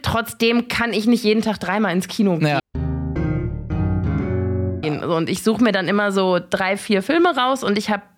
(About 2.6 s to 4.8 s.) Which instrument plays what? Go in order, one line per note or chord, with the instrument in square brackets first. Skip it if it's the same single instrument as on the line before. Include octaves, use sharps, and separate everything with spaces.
[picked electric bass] D#2 C3
D1 B1 D#3 F3
D1
A1 F#2 D#3
D#2 G#2 C#3
F#2 A#2 F#3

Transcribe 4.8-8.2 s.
gehen. Und ich suche mir dann immer so drei, vier Filme raus und ich habe